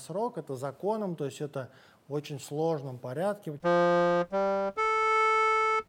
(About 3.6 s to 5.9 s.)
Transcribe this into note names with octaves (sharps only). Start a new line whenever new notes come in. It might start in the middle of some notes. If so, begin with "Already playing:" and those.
F3
G3
A4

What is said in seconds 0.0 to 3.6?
срок, это законом, то есть это в очень сложном порядке